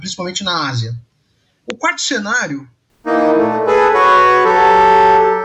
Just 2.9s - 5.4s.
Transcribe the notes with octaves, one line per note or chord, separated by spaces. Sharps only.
E3 A#3 D#4
A#2 A3
G#4 A4 B4
F#4 B4 C#5
F#3 G4 A4